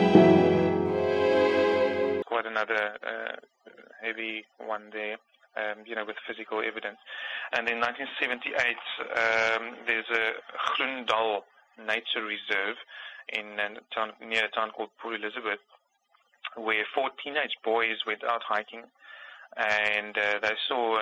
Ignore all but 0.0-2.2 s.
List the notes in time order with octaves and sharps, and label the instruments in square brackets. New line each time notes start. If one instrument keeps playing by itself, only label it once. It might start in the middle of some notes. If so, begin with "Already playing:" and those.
Already playing: [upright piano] F#3 G#3 [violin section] E4 G#4 B4 E5 G5
[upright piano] E3 F#3
[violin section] C#4 E4 G#4 C5